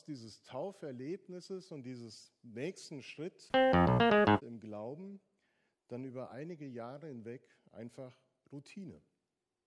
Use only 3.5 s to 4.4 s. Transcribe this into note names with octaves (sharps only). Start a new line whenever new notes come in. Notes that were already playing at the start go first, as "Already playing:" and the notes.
C4
F2
B1
A#3
G#3
G#2